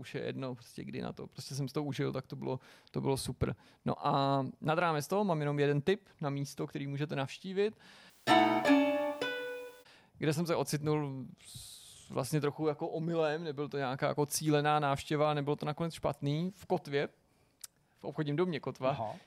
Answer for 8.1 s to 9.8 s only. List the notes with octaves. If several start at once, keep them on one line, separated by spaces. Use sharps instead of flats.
B2 A3 D#4 E4 F#5
C#4 D4 D5
B4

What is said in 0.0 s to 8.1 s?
už je jedno, prostě kdy na to, prostě jsem si to užil, tak to bylo, to bylo super. No a nad rámec toho mám jenom jeden tip na místo, který můžete navštívit,